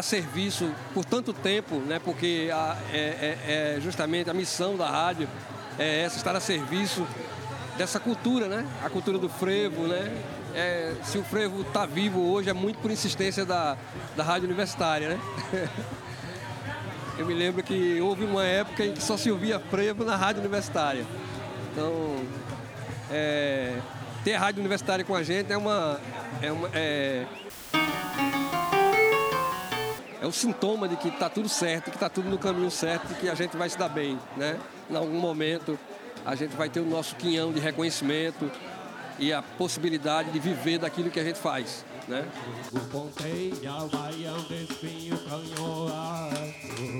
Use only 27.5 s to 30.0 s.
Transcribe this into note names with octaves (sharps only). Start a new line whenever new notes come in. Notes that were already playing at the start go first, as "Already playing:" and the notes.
E2 D#4
D4
F#3
B2
C#4
E2 C#4
E2 F4
F#3 G4
B2 A4
E2 C#5
E2 C5
F#3
B2 A4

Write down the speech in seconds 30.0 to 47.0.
é um sintoma de que está tudo certo, que está tudo no caminho certo, que a gente vai se dar bem, né? Em algum momento a gente vai ter o nosso quinhão de reconhecimento e a possibilidade de viver daquilo que a gente faz, né? O ponteia, o baião de espinho canhoado.